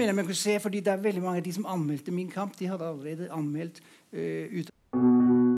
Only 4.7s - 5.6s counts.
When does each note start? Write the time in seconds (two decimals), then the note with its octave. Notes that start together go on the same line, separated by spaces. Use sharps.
4.93 B2
5.20 F#4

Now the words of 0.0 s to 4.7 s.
mener jeg man kunne se, fordi det er veldig mange av de som anmeldte Min kamp, de hadde allerede anmeldt Ut